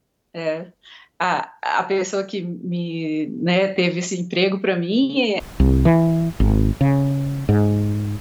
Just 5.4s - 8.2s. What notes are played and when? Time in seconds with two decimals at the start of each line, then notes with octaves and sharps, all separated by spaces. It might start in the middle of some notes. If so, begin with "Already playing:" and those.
5.60 C2
5.85 E3
6.40 G#1
6.81 C#3
7.49 G#2